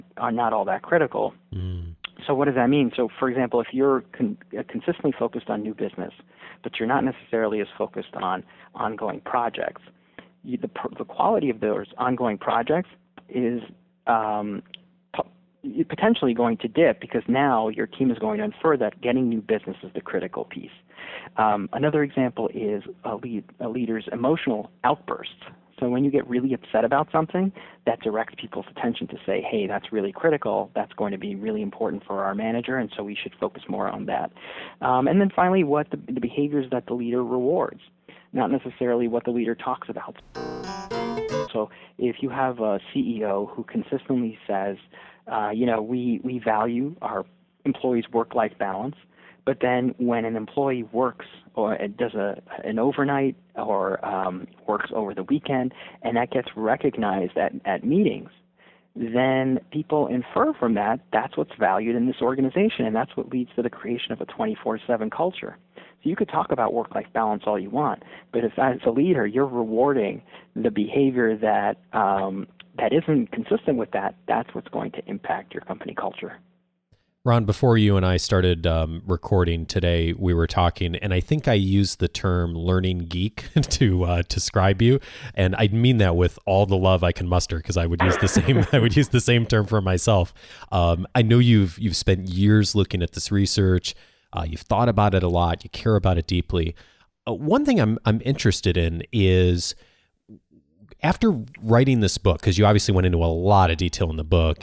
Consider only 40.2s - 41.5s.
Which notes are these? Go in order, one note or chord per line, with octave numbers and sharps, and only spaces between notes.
B1 D#3
F#3 G3
C#3 F#3 A#3 F4
A4
D#2 D3 B4 C5 D#5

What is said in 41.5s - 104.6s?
So if you have a CEO who consistently says, uh, you know, we, we value our employees' work-life balance, but then when an employee works or does a an overnight or um, works over the weekend, and that gets recognized at, at meetings, then people infer from that that's what's valued in this organization, and that's what leads to the creation of a 24/7 culture. So you could talk about work-life balance all you want, but if as a leader you're rewarding the behavior that um, that isn't consistent with that, that's what's going to impact your company culture. Ron, before you and I started um, recording today, we were talking, and I think I used the term "learning geek" to uh, describe you, and I mean that with all the love I can muster because I would use the same I would use the same term for myself. Um, I know you've you've spent years looking at this research. Uh, you've thought about it a lot. You care about it deeply. Uh, one thing I'm I'm interested in is after writing this book, because you obviously went into a lot of detail in the book